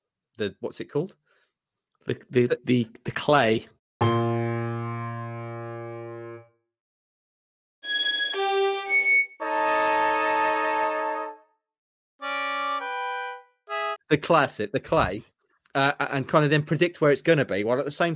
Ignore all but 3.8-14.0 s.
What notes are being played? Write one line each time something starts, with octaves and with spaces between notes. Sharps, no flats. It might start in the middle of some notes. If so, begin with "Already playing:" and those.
A#2 C6 G7
G#6
G4
C#7
D#4 A4 C#5 D#5 A5
C#4 D5 D6
B4 G5
G#4 E5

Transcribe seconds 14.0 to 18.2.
the classic the clay uh, and kind of then predict where it's going to be while at the same